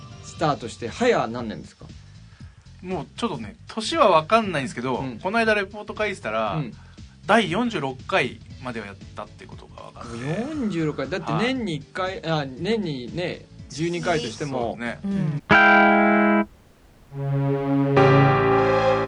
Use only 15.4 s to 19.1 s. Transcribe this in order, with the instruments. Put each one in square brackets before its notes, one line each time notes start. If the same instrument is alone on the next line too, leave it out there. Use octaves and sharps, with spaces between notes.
[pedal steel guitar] G#3 E4 F5 G5
[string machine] C#3
[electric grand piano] A1 C#4 G4
[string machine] C5 G#5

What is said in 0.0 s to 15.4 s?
スタートして早何年ですか？もうちょっとね年は分かんないんですけど、うん。この間レポート書いてたら、うん。第46回まではやったってことが分かって。46回。だって年に1回あ年にね12回としてもね、うん。